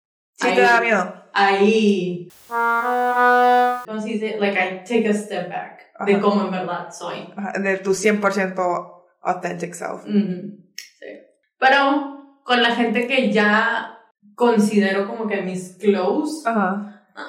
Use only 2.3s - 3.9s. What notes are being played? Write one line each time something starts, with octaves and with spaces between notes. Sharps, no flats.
A#3
B3
B3